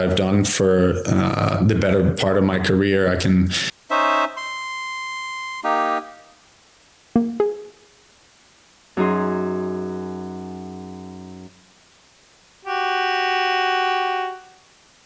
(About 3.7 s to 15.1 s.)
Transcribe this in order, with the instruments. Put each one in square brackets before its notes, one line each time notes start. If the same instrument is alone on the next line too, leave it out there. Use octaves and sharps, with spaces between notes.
[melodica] C#4 D#4 C5 E5
C6
A#3 D#4 G4
[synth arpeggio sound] A#3
G#4
[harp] F#2 D#4 G#4 C6
[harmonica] F#4 G4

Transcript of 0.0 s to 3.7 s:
I've done for uh, the better part of my career. I can,